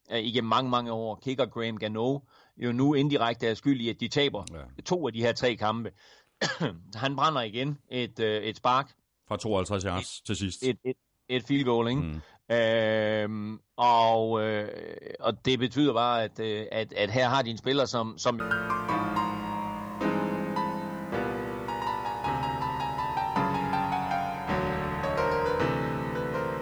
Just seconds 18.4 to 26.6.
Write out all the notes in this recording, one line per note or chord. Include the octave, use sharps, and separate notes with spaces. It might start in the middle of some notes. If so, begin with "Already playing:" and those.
Already playing: A#1 A2 F3 A3 D#6 F6 F#6
F6 G6
C6 D6
A1 G#2 F3 B5 C#6
A#5 C6
G2 E3 G#3 C4 D#4
A5 B5
C2 A#2 G3 B3
G#5 A#5
A#5
A5 B5
G#5 A#5
E1 D2 C3 G#5 A#5
G#5 A#5
A5 B5
G#5 A#5
A5 B5
G5 A5
G1 F#2 C#3 A5 B5
G#5 A#5
G5 A5
F#5 G#5
F5 G5
E1 D2 D3 F#3
C#5 D#5
A#4 C5
A#4
B4
D2 C3 E3 A3
B4
A#4 C5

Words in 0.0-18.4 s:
øh, igennem mange, mange år, kicker Graham Gano, jo nu indirekte er skyld i, at de taber ja. to af de her tre kampe. Han brænder igen et, øh, et spark. Fra 52 yards til sidst. Et, et, et field goal, ikke? Mm. Øhm, og, øh, og det betyder bare, at, øh, at, at her har de en spiller, som, som